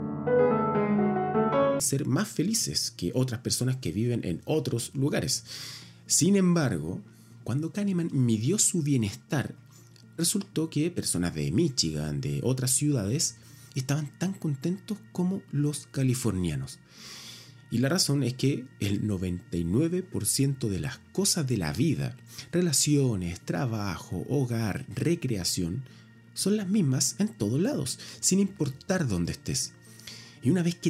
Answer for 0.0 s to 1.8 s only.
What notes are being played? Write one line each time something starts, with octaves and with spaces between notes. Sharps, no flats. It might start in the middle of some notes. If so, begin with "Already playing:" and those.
Already playing: G#1 F#2 D3 A3
B3 B4
G#4
A3 A4
G#3 G#4
F#4
F#4
A3 A4
C#4 C#5